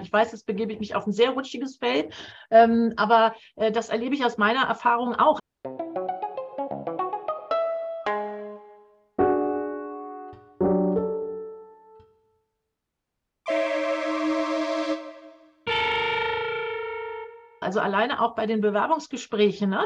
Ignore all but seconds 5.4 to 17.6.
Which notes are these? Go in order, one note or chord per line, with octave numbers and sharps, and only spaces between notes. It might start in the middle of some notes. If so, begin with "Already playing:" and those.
C3
E4
F#3
F#5
G#4
C5
C#4
C#2
E3
F#4
G#4
D#5
E5
G#3
D4 F#4 G#4
F#3 D4 G4
A4
D#4 C#5 E5 C6 D6
A4 A#4